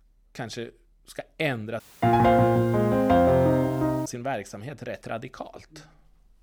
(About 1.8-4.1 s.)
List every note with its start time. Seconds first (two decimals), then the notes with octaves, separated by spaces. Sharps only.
2.02 A#2 F5
2.13 G#5
2.20 A#2 C5 F5
2.38 A#2
2.56 A#2
2.74 G#3
2.92 C4
3.10 F2 C5 F5
3.27 C3
3.45 D#4
3.64 C3
3.81 D#4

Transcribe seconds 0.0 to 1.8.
kanske ska ändra